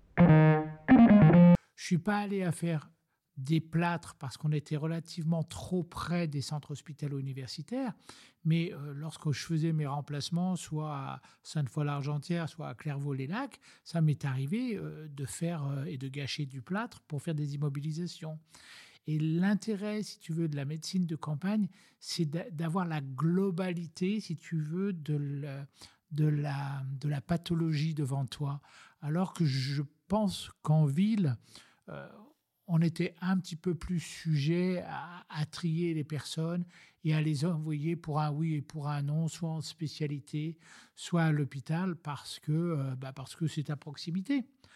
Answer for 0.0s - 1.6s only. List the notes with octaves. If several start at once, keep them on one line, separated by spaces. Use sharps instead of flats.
F3
D#3
C4
A#3
G#3
D#3
F3